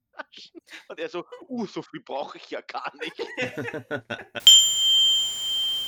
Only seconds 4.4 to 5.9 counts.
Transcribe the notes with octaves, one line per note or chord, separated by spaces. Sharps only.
G7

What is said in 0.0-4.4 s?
Taschen. Und er so, uh, so viel brauche ich ja gar nicht.